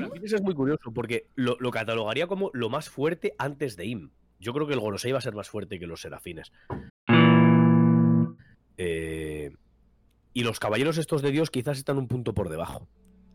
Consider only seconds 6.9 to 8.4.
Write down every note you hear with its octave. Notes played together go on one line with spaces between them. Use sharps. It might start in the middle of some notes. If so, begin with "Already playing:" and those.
A#2 E3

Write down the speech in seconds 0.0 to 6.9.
serafines es muy curioso porque lo, lo catalogaría como lo más fuerte antes de Im. Yo creo que el Gorosei va a ser más fuerte que los serafines.